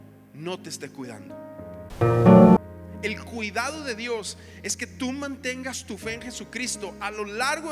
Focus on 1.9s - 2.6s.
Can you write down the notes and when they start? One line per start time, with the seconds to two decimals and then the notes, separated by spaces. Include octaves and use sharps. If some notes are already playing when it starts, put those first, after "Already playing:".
2.01 A#2
2.25 F#3 A3 D4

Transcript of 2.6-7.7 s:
El cuidado de Dios es que tú mantengas tu fe en Jesucristo a lo largo